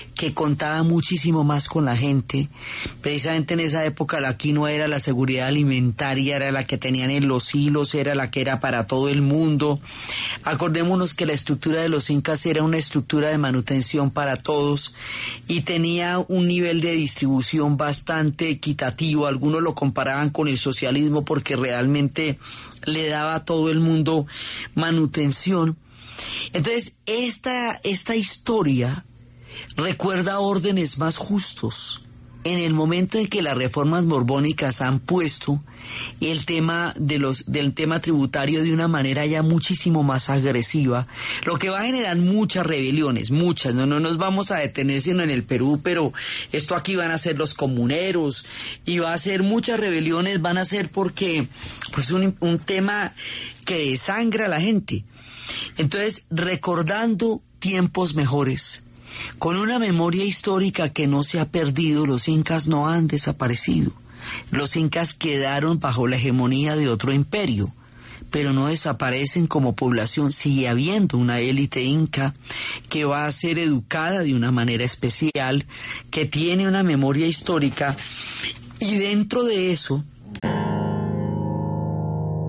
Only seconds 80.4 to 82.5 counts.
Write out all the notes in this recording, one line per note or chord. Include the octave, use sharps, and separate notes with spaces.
D#2 G#2 F3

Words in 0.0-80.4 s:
que contaba muchísimo más con la gente. Precisamente en esa época la quinoa era la seguridad alimentaria, era la que tenían en los hilos, era la que era para todo el mundo. Acordémonos que la estructura de los incas era una estructura de manutención para todos y tenía un nivel de distribución bastante equitativo. Algunos lo comparaban con el socialismo porque realmente le daba a todo el mundo manutención entonces, esta, esta historia recuerda órdenes más justos. En el momento en que las reformas borbónicas han puesto el tema de los, del tema tributario de una manera ya muchísimo más agresiva, lo que va a generar muchas rebeliones, muchas, no, no nos vamos a detener sino en el Perú, pero esto aquí van a ser los comuneros y va a ser muchas rebeliones, van a ser porque pues un, un tema que desangra a la gente. Entonces, recordando tiempos mejores, con una memoria histórica que no se ha perdido, los incas no han desaparecido. Los incas quedaron bajo la hegemonía de otro imperio, pero no desaparecen como población. Sigue habiendo una élite inca que va a ser educada de una manera especial, que tiene una memoria histórica, y dentro de eso